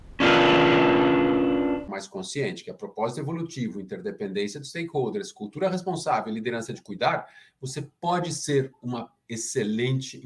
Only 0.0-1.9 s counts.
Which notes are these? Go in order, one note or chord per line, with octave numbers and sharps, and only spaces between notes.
C#4 D4 F4 G4 A#4 B4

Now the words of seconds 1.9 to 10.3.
mais consciente, que é propósito evolutivo, interdependência de stakeholders, cultura responsável, liderança de cuidar, você pode ser uma excelente